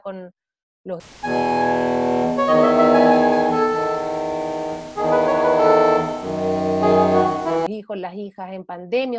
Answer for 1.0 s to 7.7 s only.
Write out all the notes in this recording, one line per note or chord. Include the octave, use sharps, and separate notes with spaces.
E2 B2 G#5
C#5
E2 D#3 D#5
E5
E5
G#5
G#5
G#5
A4
E2 D#3
E2 D#3 G#4
B4
C#5
B4
A4
F#2 D#3
G#4
F#4
E4
E3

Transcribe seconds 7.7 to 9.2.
hijos, las hijas en pandemia.